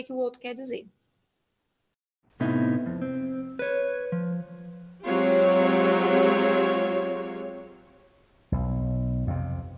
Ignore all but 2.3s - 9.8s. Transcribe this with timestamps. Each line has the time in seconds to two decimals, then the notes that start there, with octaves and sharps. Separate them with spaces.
2.40 A2 C3 B3 D#4 E4
2.86 F2
3.02 C4
3.59 B4 C#5
4.12 F3
5.04 F#3 G#3 C4 F4 G4 C#5
8.52 B1
9.27 F2 C3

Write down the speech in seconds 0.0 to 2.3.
é que o outro quer dizer.